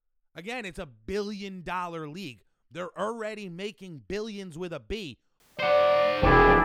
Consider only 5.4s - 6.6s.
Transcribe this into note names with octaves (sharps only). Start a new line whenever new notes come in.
C5 D5 F#5
E1 C3 A3 D4 E4 G#4 G5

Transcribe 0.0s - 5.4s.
again, it's a billion dollar league. They're already making billions with a B.